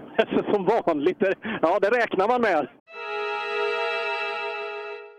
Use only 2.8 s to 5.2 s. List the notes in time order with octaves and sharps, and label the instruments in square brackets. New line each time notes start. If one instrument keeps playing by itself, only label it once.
[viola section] G#4 A#4 E5